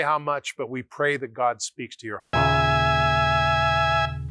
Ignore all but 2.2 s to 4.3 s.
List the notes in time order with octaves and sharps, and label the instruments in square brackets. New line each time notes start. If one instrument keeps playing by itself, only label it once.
[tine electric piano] D#2 A#2 C#3 [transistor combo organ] E5 G#5